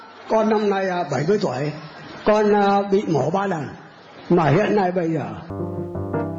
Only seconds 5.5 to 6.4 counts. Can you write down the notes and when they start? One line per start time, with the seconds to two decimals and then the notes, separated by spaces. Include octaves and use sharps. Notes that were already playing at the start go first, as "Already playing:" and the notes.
Already playing: G2
5.59 F3
5.77 F3
5.95 G2
6.13 E3 A#3 D4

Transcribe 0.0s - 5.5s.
con năm nay 70 tuổi. Con à, bị mổ ba lần mà hiện nay bây giờ